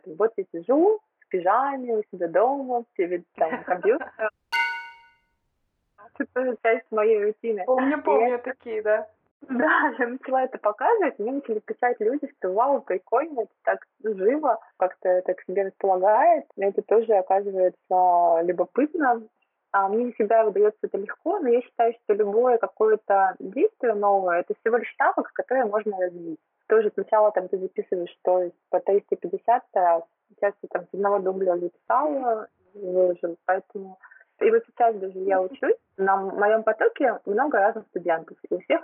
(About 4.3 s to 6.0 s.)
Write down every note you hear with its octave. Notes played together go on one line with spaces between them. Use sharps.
A#5 F#6 C7 C#7 F7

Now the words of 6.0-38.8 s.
Это часть моей рутины. Помню, помню такие, да. Да, я начала это показывать, мне начали писать люди, что вау, прикольно, это так живо, как-то это к себе располагает. Это тоже оказывается любопытно. А мне не всегда выдается это легко, но я считаю, что любое какое-то действие новое, это всего лишь навык, который можно развить тоже сначала там ты записываешь что по 350 раз, сейчас я там с одного дубля записала, выложил, поэтому и вот сейчас даже я учусь, на моем потоке много разных студентов, и у всех